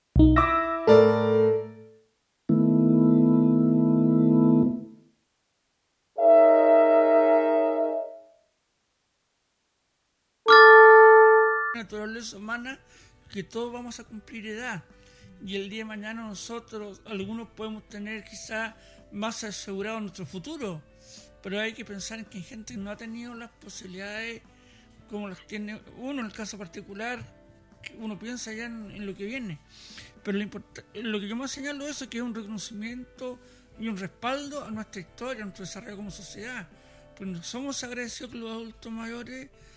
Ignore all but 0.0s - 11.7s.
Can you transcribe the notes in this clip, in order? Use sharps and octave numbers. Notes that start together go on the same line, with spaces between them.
B1 D#4
E4 D6 E6 A#6
A2 A4 A#4 D5
D#3 A3 B3 E4
D#4 G#4 A#4 C#5 D#5 E5
A4 D6 F6 A6